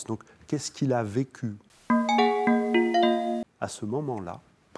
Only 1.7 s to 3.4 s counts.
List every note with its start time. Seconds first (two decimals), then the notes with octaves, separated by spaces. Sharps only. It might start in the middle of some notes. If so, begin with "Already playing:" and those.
1.90 A#3
2.09 G#5
2.18 G#4 F#5
2.47 A#3
2.74 F4
2.94 F5
3.03 A#3 D#5